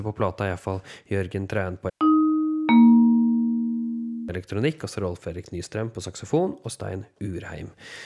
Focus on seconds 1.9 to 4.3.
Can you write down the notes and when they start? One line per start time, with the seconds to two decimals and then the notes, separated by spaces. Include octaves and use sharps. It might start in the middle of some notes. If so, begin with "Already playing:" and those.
2.01 D#4
2.69 A#3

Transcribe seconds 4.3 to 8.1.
elektronikk, og så Rolf Erik Nystrøm på saksofon, og Stein Urheim,